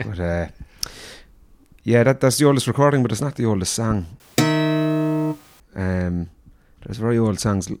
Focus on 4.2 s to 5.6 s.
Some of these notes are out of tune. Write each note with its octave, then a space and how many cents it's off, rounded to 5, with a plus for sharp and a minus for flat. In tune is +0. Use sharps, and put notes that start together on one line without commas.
D#3 -15 E5 -25